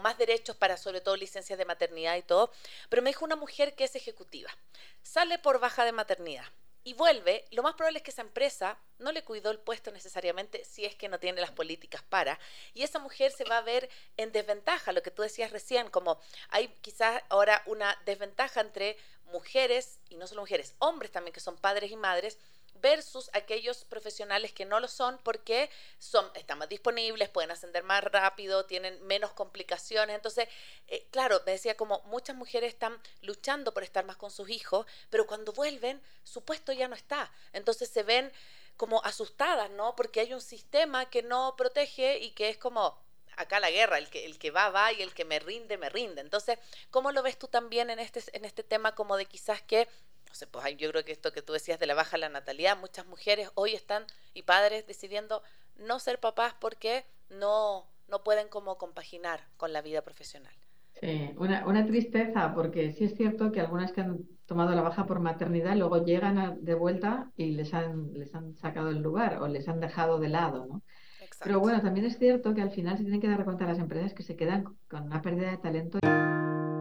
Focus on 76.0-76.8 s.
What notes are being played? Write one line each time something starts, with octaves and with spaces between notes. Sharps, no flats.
D#3 F4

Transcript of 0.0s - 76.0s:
más derechos para sobre todo licencias de maternidad y todo, pero me dijo una mujer que es ejecutiva, sale por baja de maternidad y vuelve, lo más probable es que esa empresa no le cuidó el puesto necesariamente si es que no tiene las políticas para. Y esa mujer se va a ver en desventaja, lo que tú decías recién, como hay quizás ahora una desventaja entre mujeres, y no solo mujeres, hombres también que son padres y madres, versus aquellos profesionales que no lo son porque son, están más disponibles, pueden ascender más rápido, tienen menos complicaciones. Entonces, eh, claro, me decía como muchas mujeres están luchando por estar más con sus hijos, pero cuando vuelven, su puesto ya no está. Entonces se ven como asustadas, ¿no? Porque hay un sistema que no protege y que es como, acá la guerra, el que, el que va, va y el que me rinde, me rinde. Entonces, ¿cómo lo ves tú también en este, en este tema como de quizás que sé, pues yo creo que esto que tú decías de la baja la natalidad, muchas mujeres hoy están y padres decidiendo no ser papás porque no, no pueden como compaginar con la vida profesional. Sí, una, una tristeza, porque sí es cierto que algunas que han tomado la baja por maternidad luego llegan de vuelta y les han, les han sacado el lugar o les han dejado de lado, ¿no? Pero bueno, también es cierto que al final se tienen que dar cuenta las empresas que se quedan con una pérdida de talento